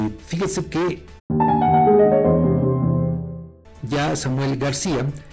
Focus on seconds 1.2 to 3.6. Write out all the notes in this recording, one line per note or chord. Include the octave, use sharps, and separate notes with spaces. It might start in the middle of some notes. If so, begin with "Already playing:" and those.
D#2
A5
D#2 G#5
F#5
D#2
F#5
G#3 G#4
D#5
G#3
C#5
E2 C5
C3
C3
E2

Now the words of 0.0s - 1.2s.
fíjese que